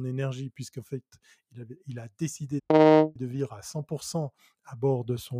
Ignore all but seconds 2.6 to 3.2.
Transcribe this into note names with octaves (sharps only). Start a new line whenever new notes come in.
D#3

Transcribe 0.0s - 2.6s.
énergie, puisqu'en fait, il a décidé